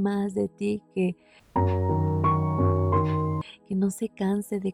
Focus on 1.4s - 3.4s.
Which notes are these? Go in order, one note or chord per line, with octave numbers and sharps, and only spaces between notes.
F#2 A#5
D#3
D#3 C#6
F#2
D#3 C6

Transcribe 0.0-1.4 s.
más de ti, que,